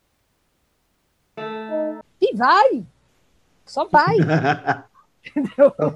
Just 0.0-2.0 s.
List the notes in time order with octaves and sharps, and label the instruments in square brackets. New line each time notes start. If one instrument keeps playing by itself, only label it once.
[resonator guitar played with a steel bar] A3
[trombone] D#4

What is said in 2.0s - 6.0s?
e vai. Só vai. tá,